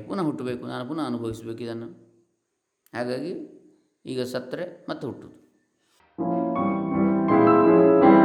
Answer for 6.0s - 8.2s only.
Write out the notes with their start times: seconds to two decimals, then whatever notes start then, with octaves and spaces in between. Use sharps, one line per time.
6.18 F3 A#3 C#4 E4
6.55 E3 G3 C4 C#6
6.91 E3 G3 C4
7.28 A#2 G#3 C4 E4 C6
7.47 E6
7.65 F3 G#3 C#4 E4
8.01 E3 G3 C4 E4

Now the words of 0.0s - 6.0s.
ಪುನಃ ಹುಟ್ಟಬೇಕು, ನಾನು ಪುನಃ ಅನುಭವಿಸಬೇಕು ಇದನ್ನು. ಹಾಗಾಗಿ ಈಗ ಸತ್ತರೆ ಮತ್ತೆ ಹುಟ್ಟುದು